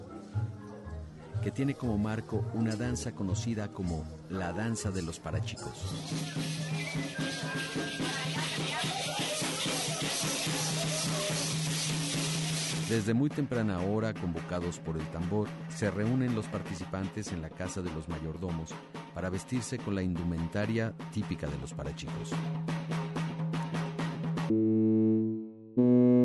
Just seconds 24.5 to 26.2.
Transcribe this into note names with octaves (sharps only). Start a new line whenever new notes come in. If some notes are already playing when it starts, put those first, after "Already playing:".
Already playing: A2
B2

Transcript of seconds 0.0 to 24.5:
que tiene como marco una danza conocida como la danza de los parachicos. Desde muy temprana hora, convocados por el tambor, se reúnen los participantes en la casa de los mayordomos para vestirse con la indumentaria típica de los parachicos.